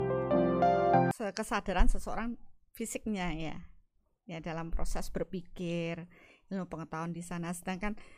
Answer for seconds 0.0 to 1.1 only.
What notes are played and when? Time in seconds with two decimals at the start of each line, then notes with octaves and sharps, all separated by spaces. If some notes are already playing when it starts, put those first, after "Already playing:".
Already playing: C2 C3 F3 G4
0.10 C5
0.31 C2 C3 F3 D5
0.62 F5
0.93 C3 F3 G5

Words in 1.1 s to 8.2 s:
kesadaran seseorang fisiknya ya. Ya dalam proses berpikir, ilmu pengetahuan di sana sedangkan